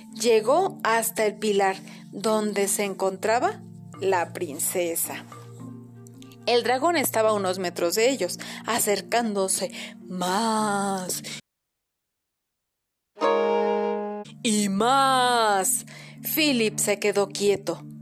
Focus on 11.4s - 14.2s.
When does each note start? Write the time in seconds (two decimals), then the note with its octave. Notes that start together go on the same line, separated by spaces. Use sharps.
13.21 G#3 D#4 F4 A#4 C#5